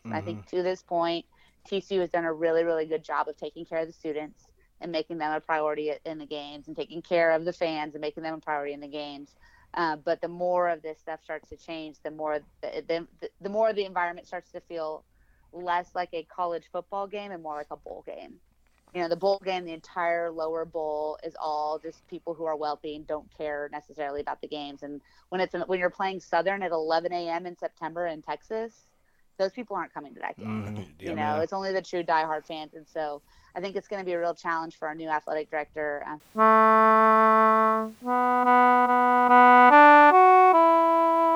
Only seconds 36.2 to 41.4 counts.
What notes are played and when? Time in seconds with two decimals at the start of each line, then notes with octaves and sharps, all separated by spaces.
36.38 A3
38.04 B3
38.45 B3
38.87 B3
39.29 B3
39.71 D4
40.12 F#4
40.54 E4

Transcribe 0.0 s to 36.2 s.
And I think to this point, TCU has done a really really good job of taking care of the students and making them a priority in the games and taking care of the fans and making them a priority in the games. Uh, but the more of this stuff starts to change, the more the, the, the more the environment starts to feel less like a college football game and more like a bowl game. You know, the bowl game, the entire lower bowl is all just people who are wealthy and don't care necessarily about the games. And when it's when you're playing Southern at 11 a.m. in September in Texas, those people aren't coming to that game. Mhm. You know, it's only the true diehard fans, and so I think it's going to be a real challenge for our new athletic director, um,